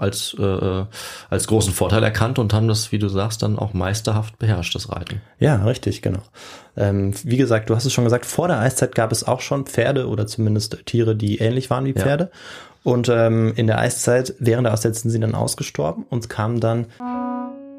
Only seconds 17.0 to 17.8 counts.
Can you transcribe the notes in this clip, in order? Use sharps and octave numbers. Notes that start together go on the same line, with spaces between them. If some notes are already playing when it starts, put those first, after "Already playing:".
Already playing: B3
C#4